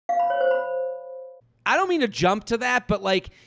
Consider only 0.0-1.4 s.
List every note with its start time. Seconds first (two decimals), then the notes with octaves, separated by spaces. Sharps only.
0.09 F5
0.20 B5
0.30 C#5
0.40 C5
0.51 B5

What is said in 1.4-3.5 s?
i don't mean to jump to that but like